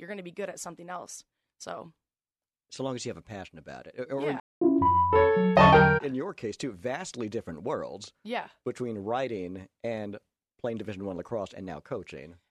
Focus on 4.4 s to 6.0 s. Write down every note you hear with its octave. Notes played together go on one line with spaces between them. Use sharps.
C#4 E4 F4
F2 B5
A4 C#5
F#3
E2 D3 F#3 D#5 A5 C#6
A#4 G5